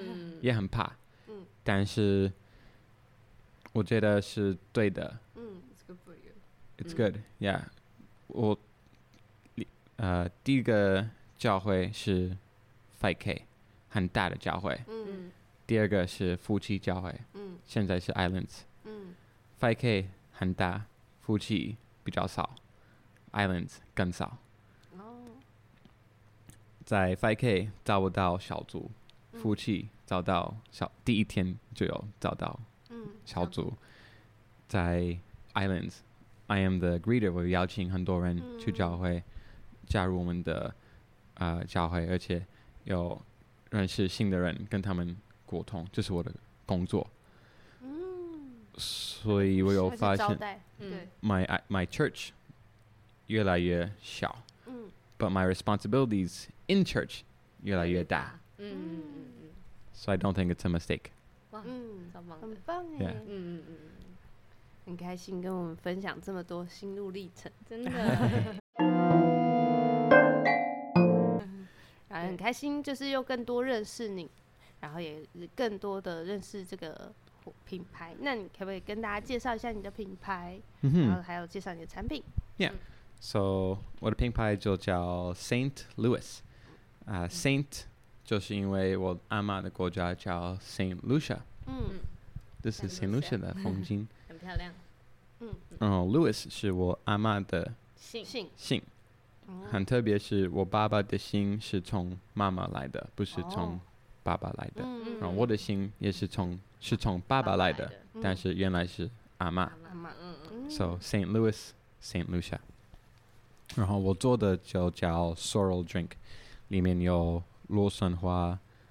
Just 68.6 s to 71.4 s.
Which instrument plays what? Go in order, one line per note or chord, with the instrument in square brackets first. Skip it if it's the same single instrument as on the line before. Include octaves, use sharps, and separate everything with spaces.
[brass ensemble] F3 [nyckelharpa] B3 F5 [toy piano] D#4
[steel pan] E3
[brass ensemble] D#3 A3 A#3
[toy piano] C#4 D5 [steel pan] D4 C5
[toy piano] F5 F#5 G#5
[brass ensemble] A2 D3 A#3 [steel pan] F3 [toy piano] A5